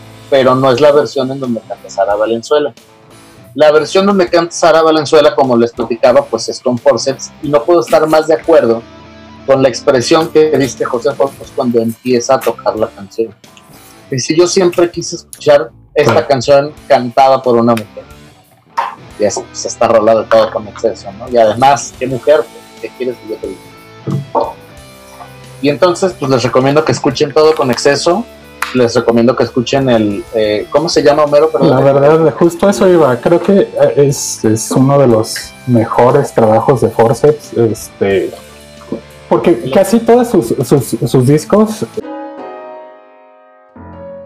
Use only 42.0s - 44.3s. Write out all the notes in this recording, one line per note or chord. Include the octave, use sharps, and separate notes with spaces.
C#4 D#4 B4 G#5
C4 F#4 G#4 D#5 A#5
F1
C#5